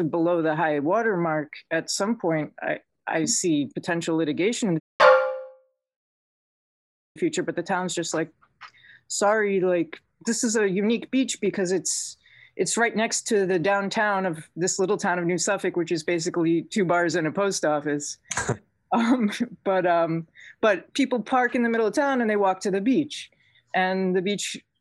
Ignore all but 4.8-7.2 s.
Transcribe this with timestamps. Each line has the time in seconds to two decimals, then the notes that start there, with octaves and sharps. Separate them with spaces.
5.00 C5 D5 G#5 C#6 D6 F6